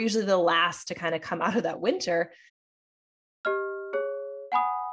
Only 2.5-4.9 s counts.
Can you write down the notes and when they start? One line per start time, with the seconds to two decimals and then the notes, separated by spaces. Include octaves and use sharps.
3.45 G4 D#5 F6
3.93 G#4 C#5
4.52 F#5 G#5 B5 D#6